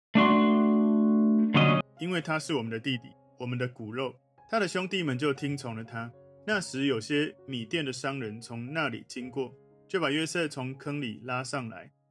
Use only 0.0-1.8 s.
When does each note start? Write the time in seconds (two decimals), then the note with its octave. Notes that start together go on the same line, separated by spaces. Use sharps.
0.15 A3 D4 F#4 C6
1.54 A#2 D3 F#3 C#4 D#5